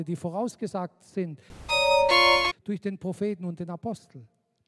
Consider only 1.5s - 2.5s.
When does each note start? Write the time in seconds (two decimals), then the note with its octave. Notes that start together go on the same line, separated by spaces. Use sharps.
1.69 C#5 D5 A#5 D#6
2.09 F4 C#6